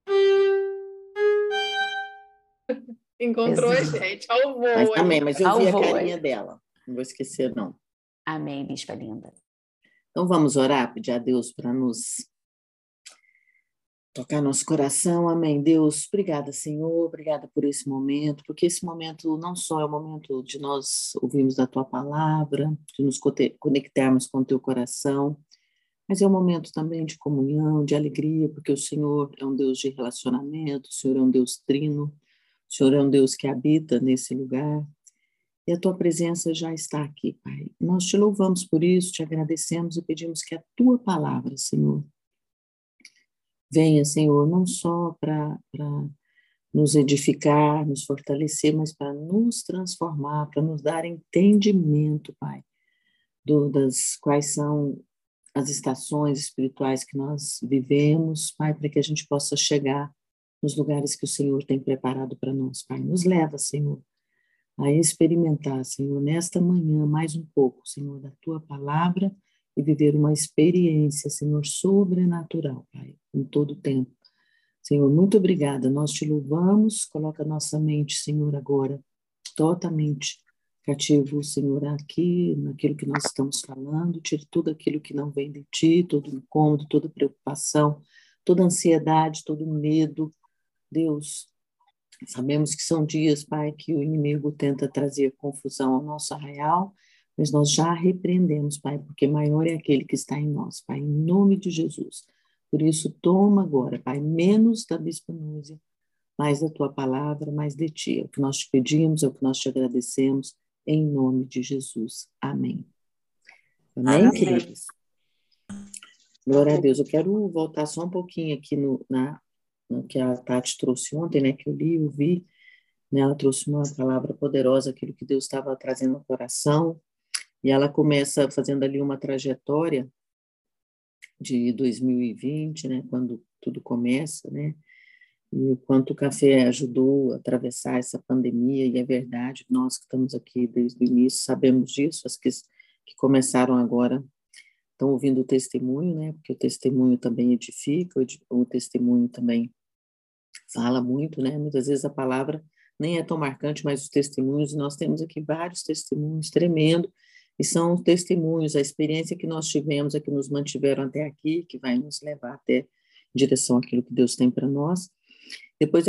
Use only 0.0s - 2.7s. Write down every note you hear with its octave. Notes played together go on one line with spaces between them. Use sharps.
G4
G#4
G5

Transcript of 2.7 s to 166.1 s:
Encontrou Exato. a gente, ao voo. Mas também, mas eu ao vi a carinha dela. Não vou esquecer, não. Amém, bispa linda. Então vamos orar, pedir a Deus para nos tocar nosso coração. Amém. Deus, obrigada, Senhor, obrigada por esse momento, porque esse momento não só é o momento de nós ouvirmos da tua palavra, de nos conectarmos com o teu coração, mas é um momento também de comunhão, de alegria, porque o Senhor é um Deus de relacionamento, o Senhor é um Deus trino, Senhor é um Deus que habita nesse lugar. E a tua presença já está aqui, Pai. Nós te louvamos por isso, te agradecemos e pedimos que a tua palavra, Senhor, venha, Senhor, não só para nos edificar, nos fortalecer, mas para nos transformar, para nos dar entendimento, Pai, do, das quais são as estações espirituais que nós vivemos, Pai, para que a gente possa chegar nos lugares que o Senhor tem preparado para nós, Pai. Nos leva, Senhor, a experimentar, Senhor, nesta manhã mais um pouco, Senhor, da tua palavra e viver uma experiência, Senhor, sobrenatural, Pai, em todo o tempo. Senhor, muito obrigada. Nós te louvamos. Coloca nossa mente, Senhor, agora totalmente cativo, Senhor, aqui, naquilo que nós estamos falando, tire tudo aquilo que não vem de ti, todo incômodo, toda preocupação, toda ansiedade, todo medo. Deus, sabemos que são dias, Pai, que o inimigo tenta trazer confusão ao nosso arraial, mas nós já repreendemos, Pai, porque maior é aquele que está em nós, Pai, em nome de Jesus. Por isso, toma agora, Pai, menos da bispa Núzia, mais da tua palavra, mais de ti. É o que nós te pedimos, é o que nós te agradecemos em nome de Jesus. Amém. Amém, Amém. queridos? Glória a Deus. Eu quero voltar só um pouquinho aqui no, na, que a Tati trouxe ontem, né, que eu li, eu vi, né, ela trouxe uma palavra poderosa, aquilo que Deus estava trazendo no coração, e ela começa fazendo ali uma trajetória de 2020, né, quando tudo começa, né, e o quanto o café ajudou a atravessar essa pandemia, e é verdade, nós que estamos aqui desde o início sabemos disso, as que, que começaram agora estão ouvindo o testemunho, né, porque o testemunho também edifica, o, testemunho também fala muito, né, muitas vezes a palavra nem é tão marcante, mas os testemunhos, nós temos aqui vários testemunhos tremendo, e são testemunhos, a experiência que nós tivemos é que nos mantiveram até aqui, que vai nos levar até em direção àquilo que Deus tem para nós, depois